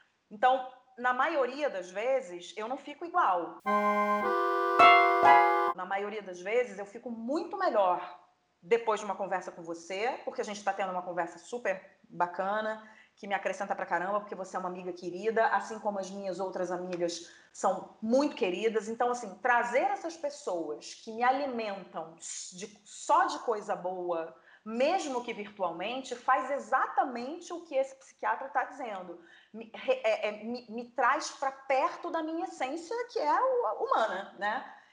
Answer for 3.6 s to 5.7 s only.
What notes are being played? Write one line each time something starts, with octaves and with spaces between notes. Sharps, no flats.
G#3 G5 C6
F4 G4 B4
F5 C#6 E6
F5 G#5 B5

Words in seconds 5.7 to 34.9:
Na maioria das vezes, eu fico muito melhor depois de uma conversa com você, porque a gente está tendo uma conversa super bacana, que me acrescenta pra caramba, porque você é uma amiga querida, assim como as minhas outras amigas são muito queridas. Então, assim, trazer essas pessoas que me alimentam de, só de coisa boa, mesmo que virtualmente, faz exatamente o que esse psiquiatra está dizendo. Me, é, é, me, me traz para perto da minha essência, que é humana, né?